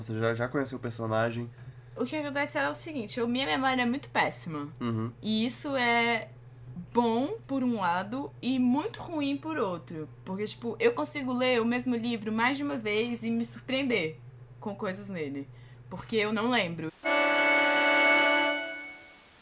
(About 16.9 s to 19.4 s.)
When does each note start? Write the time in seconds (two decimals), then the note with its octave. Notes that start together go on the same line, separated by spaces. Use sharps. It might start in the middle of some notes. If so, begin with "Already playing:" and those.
17.06 C#4 D4 E4 F#5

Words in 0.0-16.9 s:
você já, já conheceu o personagem. O que acontece é o seguinte, eu, minha memória é muito péssima. Uhum. E isso é bom por um lado e muito ruim por outro. Porque, tipo, eu consigo ler o mesmo livro mais de uma vez e me surpreender com coisas nele. Porque eu não lembro,